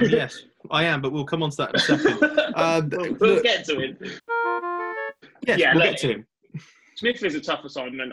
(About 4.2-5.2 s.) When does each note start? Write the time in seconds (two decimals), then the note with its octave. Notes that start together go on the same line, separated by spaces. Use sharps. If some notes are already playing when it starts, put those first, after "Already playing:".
4.29 A#4
4.45 F4
4.62 F4
4.79 A4
4.97 C#5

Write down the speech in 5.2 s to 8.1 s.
Yes, yeah, we'll look, get to him. Smith is a tough assignment.